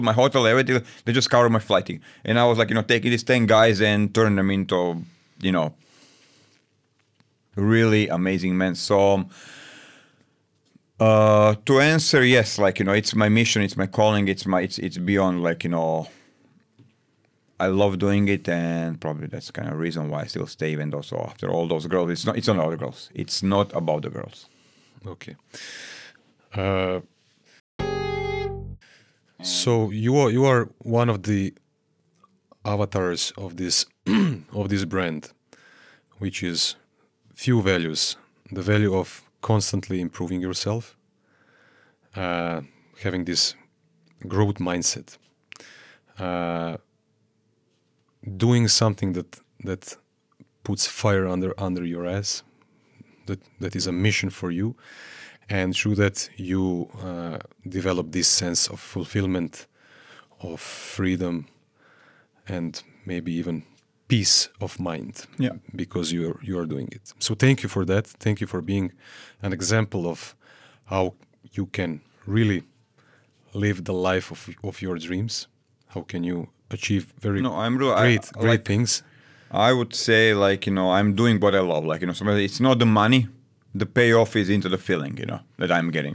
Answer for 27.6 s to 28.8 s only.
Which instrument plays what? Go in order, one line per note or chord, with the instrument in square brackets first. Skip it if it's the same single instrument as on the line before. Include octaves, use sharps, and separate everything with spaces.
[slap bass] F#1 [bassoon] G4 [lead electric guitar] G#4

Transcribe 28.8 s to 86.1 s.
so you are you are one of the avatars of this of this brand, which is few values: the value of constantly improving yourself, uh, having this growth mindset, uh, doing something that that puts fire under under your ass, that that is a mission for you, and through that you uh, develop this sense of fulfillment, of freedom, and maybe even peace of mind Yeah. because you're you are doing it so thank you for that thank you for being an example of how you can really live the life of, of your dreams how can you achieve very No, I'm real- great I great like- things I would say like you know I'm doing what I love. Like you know, so it's not the money. The payoff is into the feeling, you know, that I'm getting.